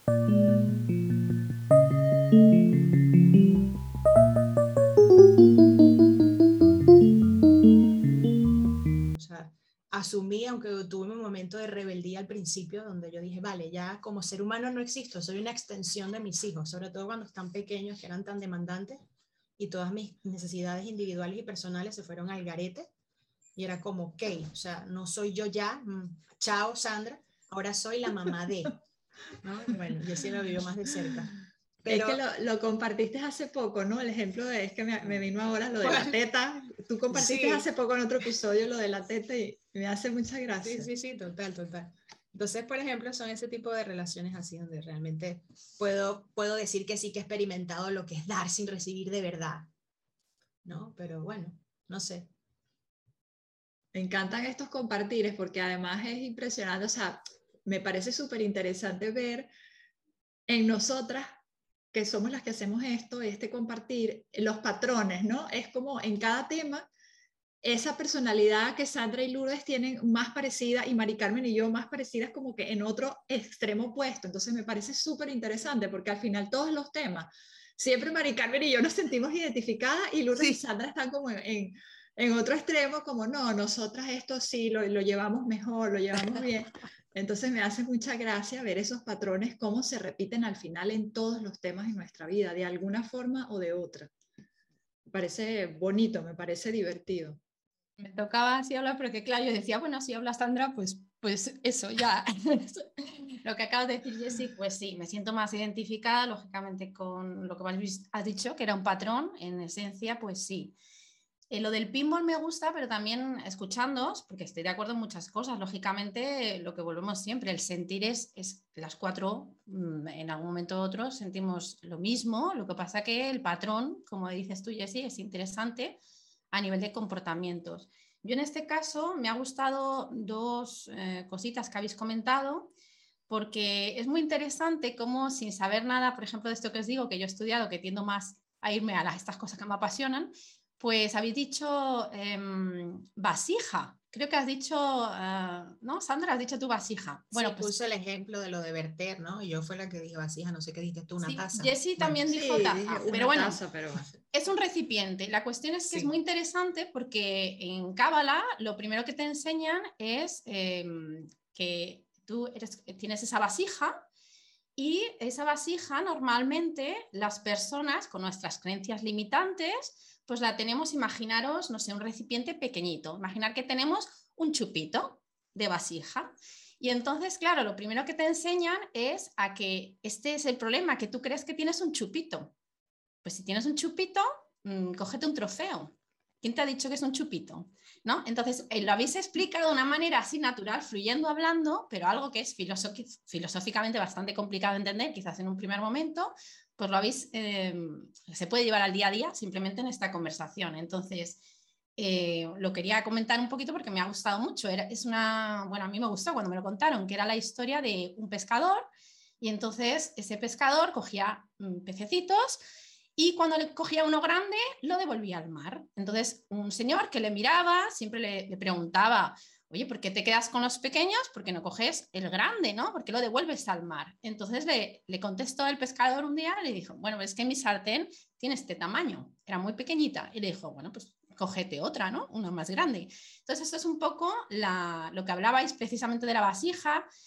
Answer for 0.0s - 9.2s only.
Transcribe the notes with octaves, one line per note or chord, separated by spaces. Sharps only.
A#2 D5
G#3
A#2
A#2
F3
A#2
A#2
A#2
C#3 D#5
C#3
C#3
A3
F3
C#3
C#3
F3
G3
C2
C2
C2
D#5
A#2 E5
A#2 D#5
A#2 D5
A#2 C#5
A2 G#4
F#4
A2 G4
A#3 F4
A2 E4
A#3 D#4
A2 E4
A2 D#4
A2 E4
F#2 E4
C#3
F4
A3
F#2
F#2 D#4
A3
A3
C#3
A#3
D#2
D#2
D#3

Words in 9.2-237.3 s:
O sea, asumí, aunque tuve un momento de rebeldía al principio, donde yo dije, vale, ya como ser humano no existo, soy una extensión de mis hijos, sobre todo cuando están pequeños, que eran tan demandantes, y todas mis necesidades individuales y personales se fueron al garete, y era como, ok, o sea, no soy yo ya, mm, chao Sandra, ahora soy la mamá de, ¿no? Bueno, yo sí lo vivo más de cerca. Pero, es que lo, compartiste hace poco, ¿no? El ejemplo de, es que me, vino ahora lo de la teta. Tú compartiste hace poco en otro episodio lo de la teta y me hace mucha gracia. Sí, sí, sí, total, total. Entonces, por ejemplo, son ese tipo de relaciones así donde realmente puedo, puedo decir que sí que he experimentado lo que es dar sin recibir de verdad. ¿No? Pero bueno, no sé. Me encantan estos compartires porque además es impresionante, o sea, me parece súper interesante ver en nosotras que somos las que hacemos esto, este compartir los patrones, ¿no? Es como en cada tema, esa personalidad que Sandra y Lourdes tienen más parecida y Mari Carmen y yo más parecidas como que en otro extremo opuesto. Entonces me parece súper interesante porque al final todos los temas, siempre Mari Carmen y yo nos sentimos identificadas y Lourdes y Sandra están como en, en, otro extremo, como no, nosotras esto sí lo, lo llevamos mejor, lo llevamos bien. Entonces me hace mucha gracia ver esos patrones, cómo se repiten al final en todos los temas de nuestra vida, de alguna forma o de otra. Me parece bonito, me parece divertido. Me tocaba así hablar, pero que claro, yo decía, bueno, si habla Sandra, pues, pues eso ya. lo que acabas de decir, Jessy, pues sí, me siento más identificada, lógicamente, con lo que has dicho, que era un patrón, en esencia, pues sí. Eh, lo del pinball me gusta, pero también escuchándoos, porque estoy de acuerdo en muchas cosas. Lógicamente, lo que volvemos siempre, el sentir es, es las cuatro, mm, en algún momento u otro sentimos lo mismo. Lo que pasa que el patrón, como dices tú, Jessie, es interesante a nivel de comportamientos. Yo en este caso me ha gustado dos eh, cositas que habéis comentado, porque es muy interesante cómo sin saber nada, por ejemplo, de esto que os digo, que yo he estudiado, que tiendo más a irme a las, estas cosas que me apasionan, pues habéis dicho em, vasija. Creo que has dicho, eh, ¿no? Sandra, has dicho tu vasija. Bueno, pues puso el ejemplo de lo de verter, ¿no? Y yo fue la que dije vasija, no sé qué dijiste tú, una sí, taza. Jessie también dijo taza, pero bueno, es un recipiente. La cuestión es que es muy interesante porque en Cábala lo primero que te enseñan es em, que tú eres, tienes esa vasija y esa vasija normalmente las personas con nuestras creencias limitantes pues la tenemos, imaginaros, no sé, un recipiente pequeñito. Imaginar que tenemos un chupito de vasija. Y entonces, claro, lo primero que te enseñan es a que este es el problema, que tú crees que tienes un chupito. Pues si tienes un chupito, mm, cógete un trofeo. ¿Quién te ha dicho que es un chupito? ¿No? Entonces, eh, lo habéis explicado de una manera así natural, fluyendo, hablando, pero algo que es filosóficamente bastante complicado de entender, quizás en un primer momento, pues lo habéis, em, se puede llevar al día a día simplemente en esta conversación. Entonces, eh, lo quería comentar un poquito porque me ha gustado mucho. Era, es una, bueno, a mí me gustó cuando me lo contaron, que era la historia de un pescador y entonces ese pescador cogía mm, pececitos y cuando le cogía uno grande lo devolvía al mar. Entonces, un señor que le miraba siempre le, le preguntaba, oye, ¿por qué te quedas con los pequeños? ¿Por qué no coges el grande, no? ¿Por qué lo devuelves al mar? Entonces le, le contestó el pescador un día, le dijo, bueno, es que mi sartén tiene este tamaño, era muy pequeñita. Y le dijo, bueno, pues cogete otra, ¿no? Una más grande. Entonces, esto es un poco lo que hablabais precisamente de la vasija.